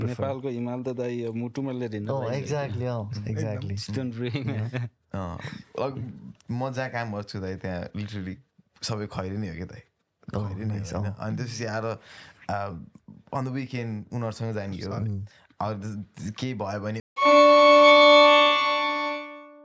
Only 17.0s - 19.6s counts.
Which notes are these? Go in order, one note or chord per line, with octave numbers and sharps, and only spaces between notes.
D4 C#6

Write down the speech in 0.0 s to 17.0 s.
नेपालको हिमाल त दाइ मुटुमा लिएर एक्ज्याक्टली एक्ज्याक्टली म जहाँ काम गर्छु दाइ त्यहाँ लिटरली सबै खैरी नै हो क्या दाइ खैरी नै होइन अनि त्यसपछि आएर अन द विकेन्ड उनीहरूसँग जाने हो केही भयो भने